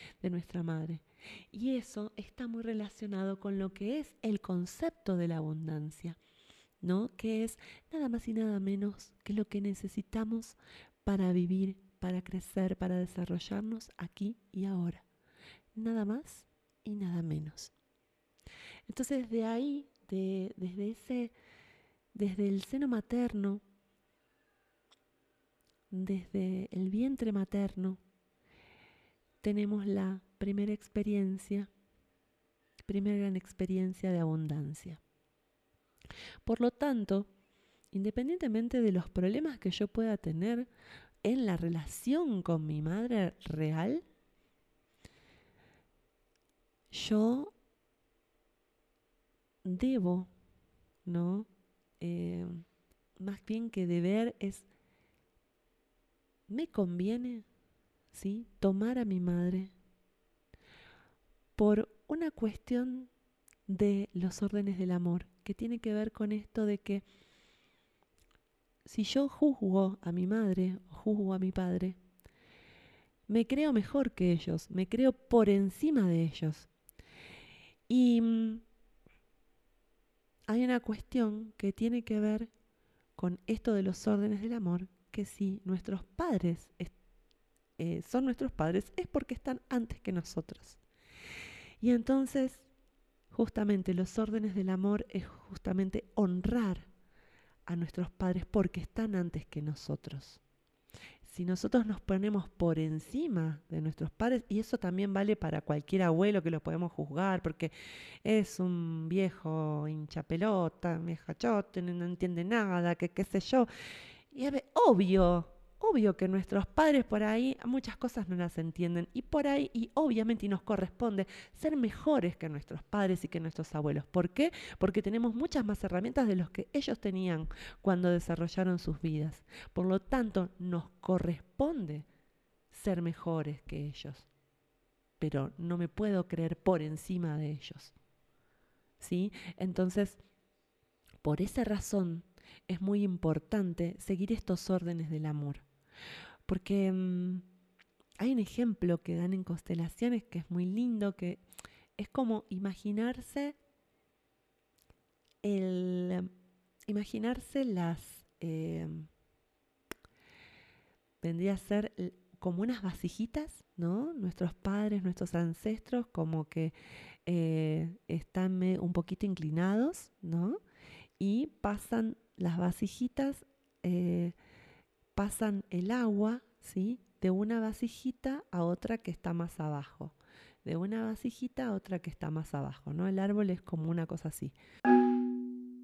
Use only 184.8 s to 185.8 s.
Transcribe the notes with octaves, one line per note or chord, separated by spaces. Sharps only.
B3 F#4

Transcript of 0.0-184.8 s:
de nuestra madre. Y eso está muy relacionado con lo que es el concepto de la abundancia, ¿no? Que es nada más y nada menos que lo que necesitamos para vivir, para crecer, para desarrollarnos aquí y ahora. Nada más y nada menos. Entonces, de ahí, de, desde ese desde el seno materno, desde el vientre materno, tenemos la primera experiencia, primera gran experiencia de abundancia. Por lo tanto, independientemente de los problemas que yo pueda tener en la relación con mi madre real, yo debo, ¿no? Eh, más bien que deber es, ¿me conviene ¿sí? tomar a mi madre por una cuestión de los órdenes del amor, que tiene que ver con esto de que si yo juzgo a mi madre o juzgo a mi padre, me creo mejor que ellos, me creo por encima de ellos. Y mm, hay una cuestión que tiene que ver con esto de los órdenes del amor, que si nuestros padres eh, son nuestros padres es porque están antes que nosotros. Y entonces, justamente los órdenes del amor es justamente honrar a nuestros padres porque están antes que nosotros. Si nosotros nos ponemos por encima de nuestros padres, y eso también vale para cualquier abuelo que lo podemos juzgar, porque es un viejo hinchapelota, vieja chote, no entiende nada, que qué sé yo. Y es obvio obvio que nuestros padres por ahí muchas cosas no las entienden y por ahí, y obviamente y nos corresponde ser mejores que nuestros padres y que nuestros abuelos. ¿Por qué? Porque tenemos muchas más herramientas de los que ellos tenían cuando desarrollaron sus vidas. Por lo tanto, nos corresponde ser mejores que ellos. Pero no me puedo creer por encima de ellos. ¿Sí? Entonces, por esa razón, es muy importante seguir estos órdenes del amor. Porque mm, hay un ejemplo que dan en constelaciones que es muy lindo, que es como imaginarse el imaginarse las eh, vendría a ser como unas vasijitas, ¿no? Nuestros padres, nuestros ancestros, como que eh, están un poquito inclinados, ¿no? Y pasan las vasijitas eh, pasan el agua, ¿sí? De una vasijita a otra que está más abajo. De una vasijita a otra que está más abajo, ¿no? El árbol es como una cosa así,